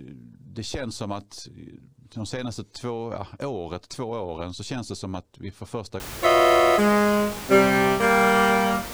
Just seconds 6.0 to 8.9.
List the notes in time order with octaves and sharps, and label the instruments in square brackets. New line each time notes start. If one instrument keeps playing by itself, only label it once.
[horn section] F4 F#4 B4 C#5 D#5 E5
G#3
C3 G3
G3 A#3